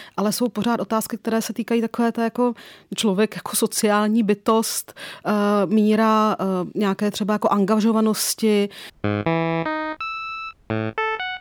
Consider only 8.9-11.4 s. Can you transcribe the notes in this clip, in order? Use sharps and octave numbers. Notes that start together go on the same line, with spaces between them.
G#2
E3
D#4
E6
A2
A4
F#5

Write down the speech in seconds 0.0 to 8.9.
ale jsou pořád otázky, které se týkají takové té jako člověk jako sociální bytost, uh, míra uh, nějaké třeba jako angažovanosti,